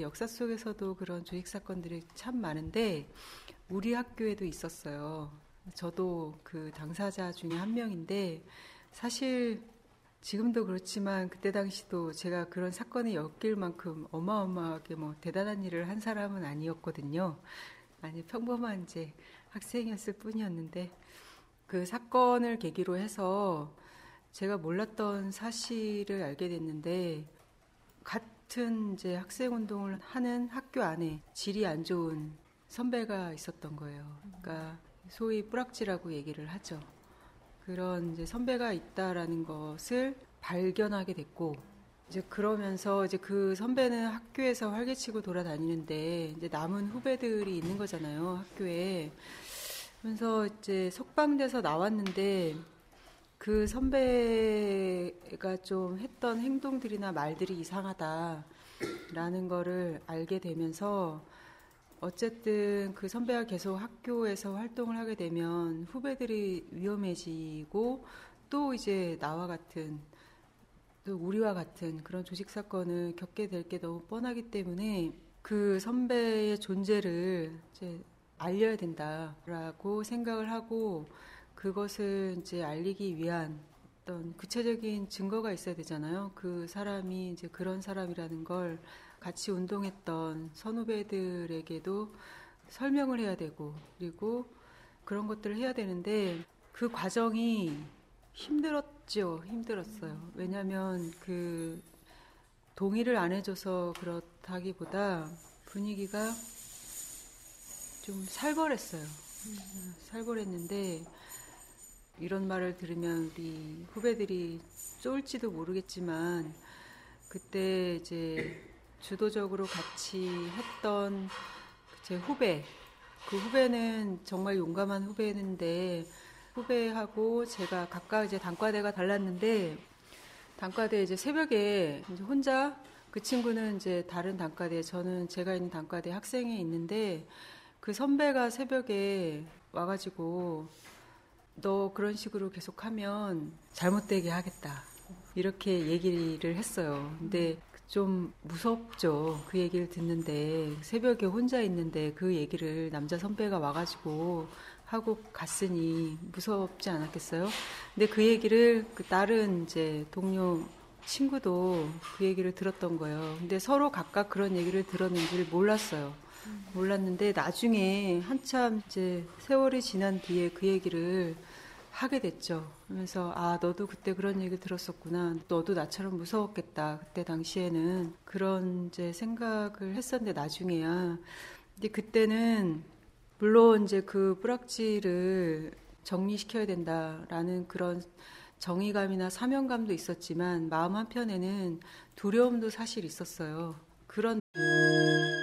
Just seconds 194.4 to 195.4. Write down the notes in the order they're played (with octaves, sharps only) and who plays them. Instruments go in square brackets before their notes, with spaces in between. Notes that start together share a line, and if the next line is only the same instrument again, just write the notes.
[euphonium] D#3 [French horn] F4 [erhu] G#6